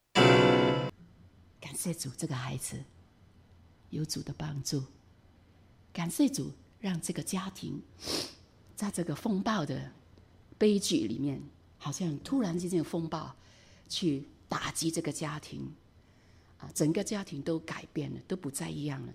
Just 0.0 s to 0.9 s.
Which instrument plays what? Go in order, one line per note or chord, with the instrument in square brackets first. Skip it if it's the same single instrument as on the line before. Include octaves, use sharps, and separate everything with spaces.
[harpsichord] B1 C#3 F3 F#3 E4 D5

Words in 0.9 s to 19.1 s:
感谢主，这个孩子有主的帮助。感谢主，让这个家庭在这个风暴的悲剧里面，好像突然之间风暴去打击这个家庭，啊，整个家庭都改变了，都不再一样了。